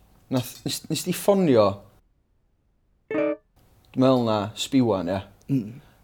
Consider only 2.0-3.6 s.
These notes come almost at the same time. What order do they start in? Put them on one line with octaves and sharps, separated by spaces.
A4 D#4 D5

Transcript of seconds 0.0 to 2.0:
Nes di ffonio,